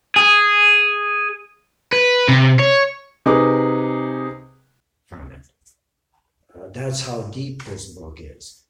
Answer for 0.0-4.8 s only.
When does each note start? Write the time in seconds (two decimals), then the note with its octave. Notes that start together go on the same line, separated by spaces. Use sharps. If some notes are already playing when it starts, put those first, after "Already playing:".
0.16 G#4
1.93 B4
2.28 C3
2.59 C#5
3.26 C3 D#4 G#4 B4 D6